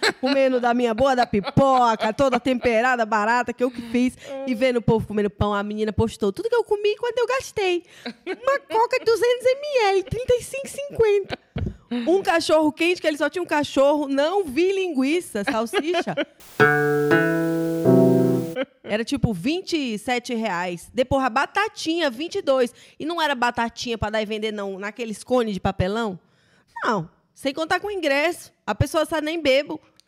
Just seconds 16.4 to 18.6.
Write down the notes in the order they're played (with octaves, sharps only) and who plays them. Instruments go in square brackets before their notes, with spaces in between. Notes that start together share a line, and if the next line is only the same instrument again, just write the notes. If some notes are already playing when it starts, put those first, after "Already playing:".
[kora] D3
E3
[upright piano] C3 F#3 E4